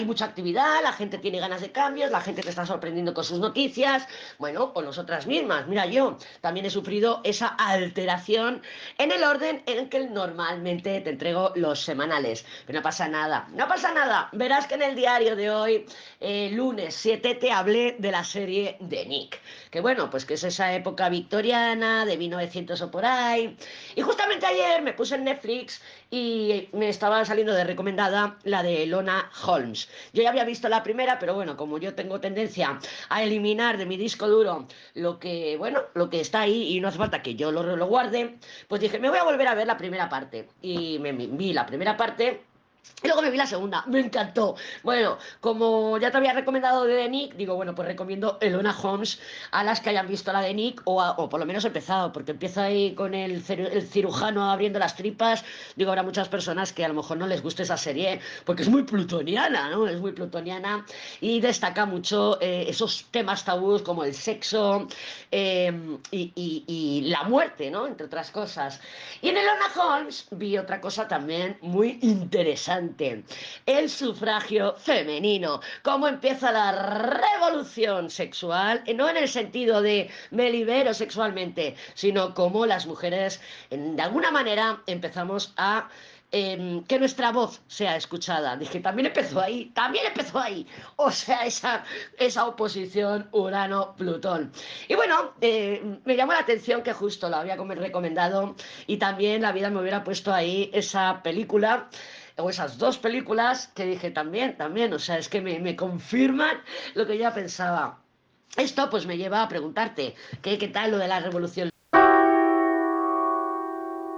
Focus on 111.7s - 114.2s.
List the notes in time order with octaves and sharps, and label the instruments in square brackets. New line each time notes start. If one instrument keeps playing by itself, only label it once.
[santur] E4 F#4 G4 C#5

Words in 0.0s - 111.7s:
mucha actividad, la gente tiene ganas de cambios, la gente te está sorprendiendo con sus noticias, bueno, o nosotras mismas, mira, yo también he sufrido esa alteración en el orden en el que normalmente te entrego los semanales, pero no pasa nada, no pasa nada, verás que en el diario de hoy, eh, lunes 7, te hablé de la serie de Nick, que bueno, pues que es esa época victoriana, de 1900 o por ahí, y justamente ayer me puse en Netflix y me estaba saliendo de recomendada la de Lona Holmes. Yo ya había visto la primera, pero bueno, como yo tengo tendencia a eliminar de mi disco duro lo que, bueno, lo que está ahí y no hace falta que yo lo, lo guarde, pues dije, me voy a volver a ver la primera parte. Y me vi la primera parte luego me vi la segunda, me encantó. Bueno, como ya te había recomendado de The Nick, digo, bueno, pues recomiendo Elona Holmes a las que hayan visto la de Nick o, o por lo menos empezado, porque empieza ahí con el, cirujano abriendo las tripas. Digo, habrá muchas personas que a lo mejor no les guste esa serie porque es muy plutoniana, ¿no? Es muy plutoniana y destaca mucho eh, esos temas tabús como el sexo y, y, y, la muerte, ¿no? Entre otras cosas. Y en Elona Holmes vi otra cosa también muy interesante el sufragio femenino, cómo empieza la revolución sexual, no en el sentido de me libero sexualmente, sino cómo las mujeres de alguna manera empezamos a em, que nuestra voz sea escuchada. Dije, también empezó ahí, también empezó ahí. O sea, esa, esa oposición Urano-Plutón. Y bueno, eh, me llamó la atención que justo lo había recomendado y también la vida me hubiera puesto ahí esa película esas dos películas que dije también, también, o sea, es que me, me confirman lo que ya pensaba. Esto pues me lleva a preguntarte, ¿qué, ¿qué tal lo de la revolución